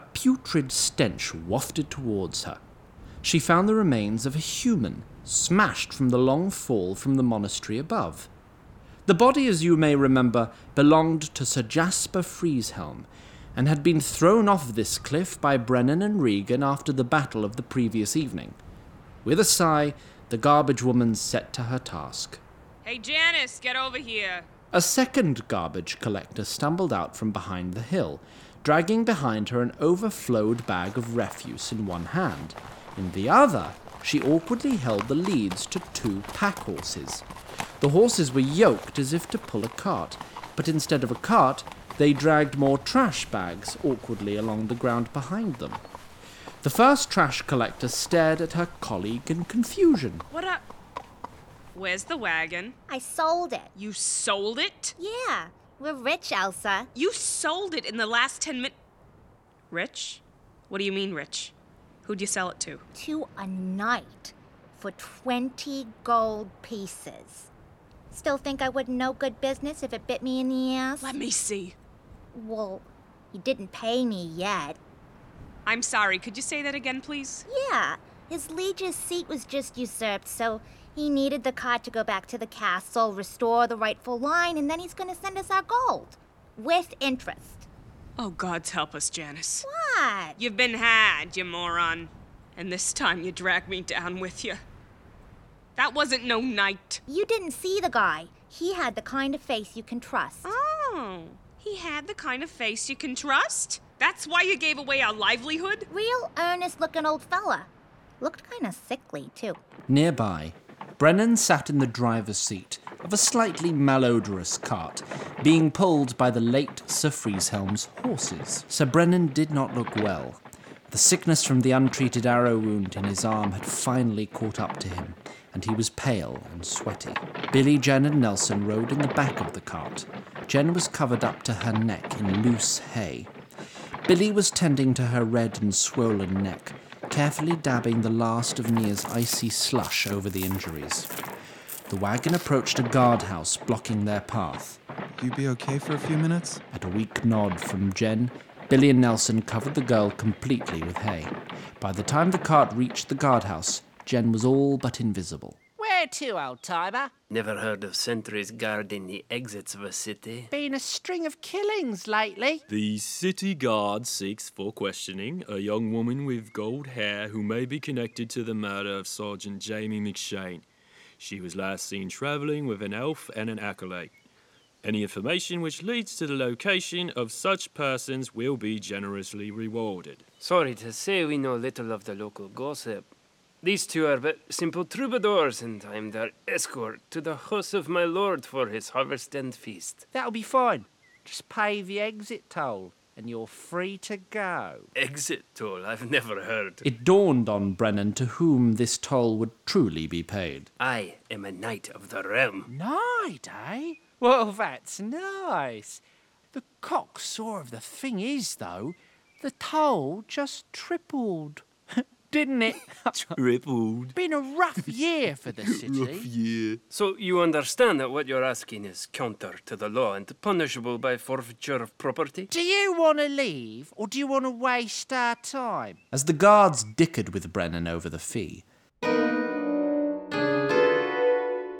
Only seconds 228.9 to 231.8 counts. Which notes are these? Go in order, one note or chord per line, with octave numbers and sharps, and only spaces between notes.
A#3 B3 D#4 A#4 B4
F#3 D4
C#3 D4 G#4
F4 F#4 A4 B4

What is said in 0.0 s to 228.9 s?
putrid stench wafted towards her. She found the remains of a human, smashed from the long fall from the monastery above. The body, as you may remember, belonged to Sir Jasper Frieshelm, and had been thrown off this cliff by Brennan and Regan after the battle of the previous evening. With a sigh, the garbage woman set to her task. Hey, Janice, get over here. A second garbage collector stumbled out from behind the hill, dragging behind her an overflowed bag of refuse in one hand. In the other, she awkwardly held the leads to two pack horses. The horses were yoked as if to pull a cart, but instead of a cart, they dragged more trash bags awkwardly along the ground behind them. The first trash collector stared at her colleague in confusion. What up? Where's the wagon? I sold it. You sold it? Yeah, we're rich, Elsa. You sold it in the last 10 minutes. Rich? What do you mean, rich? Who'd you sell it to? To a knight for 20 gold pieces. Still think I wouldn't know good business if it bit me in the ass? Let me see. Well, he didn't pay me yet. I'm sorry, could you say that again, please? Yeah, his liege's seat was just usurped, so he needed the cart to go back to the castle, restore the rightful line, and then he's gonna send us our gold. With interest. Oh, God's help us, Janice. What? You've been had, you moron. And this time you drag me down with you. That wasn't no knight. You didn't see the guy. He had the kind of face you can trust. Oh, he had the kind of face you can trust? That's why you gave away our livelihood? Real earnest looking old fella. Looked kind of sickly, too. Nearby, Brennan sat in the driver's seat, of a slightly malodorous cart being pulled by the late Sir Frieshelm's horses. Sir Brennan did not look well. The sickness from the untreated arrow wound in his arm had finally caught up to him, and he was pale and sweaty. Billy, Jen, and Nelson rode in the back of the cart. Jen was covered up to her neck in loose hay. Billy was tending to her red and swollen neck, carefully dabbing the last of Nia's icy slush over the injuries. The wagon approached a guardhouse blocking their path. You be okay for a few minutes? At a weak nod from Jen, Billy and Nelson covered the girl completely with hay. By the time the cart reached the guardhouse, Jen was all but invisible. Where to, old timer? Never heard of sentries guarding the exits of a city. Been a string of killings lately. The city guard seeks for questioning a young woman with gold hair who may be connected to the murder of Sergeant Jamie McShane. She was last seen traveling with an elf and an acolyte. Any information which leads to the location of such persons will be generously rewarded. Sorry to say we know little of the local gossip. These two are but simple troubadours, and I am their escort to the house of my lord for his harvest and feast. That'll be fine. Just pay the exit toll, and you're free to go. Exit toll, I've never heard. It dawned on Brennan to whom this toll would truly be paid. I am a knight of the realm. Knight, eh? Well, that's nice. The cocksaw of the thing is, though, the toll just tripled. Didn't it? Tripled. Been a rough year for the city. Yeah. So you understand that what you're asking is counter to the law and punishable by forfeiture of property? Do you want to leave, or do you want to waste our time? As the guards dickered with Brennan over the fee,